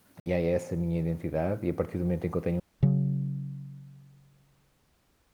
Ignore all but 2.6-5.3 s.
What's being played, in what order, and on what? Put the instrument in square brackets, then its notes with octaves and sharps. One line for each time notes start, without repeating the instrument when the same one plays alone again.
[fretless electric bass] C#3 F#3